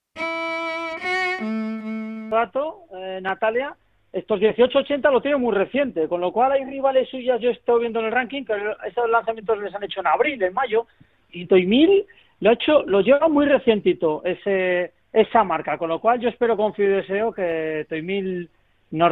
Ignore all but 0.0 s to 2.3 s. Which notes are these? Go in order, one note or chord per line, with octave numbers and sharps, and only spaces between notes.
E4
F#4
A3
A3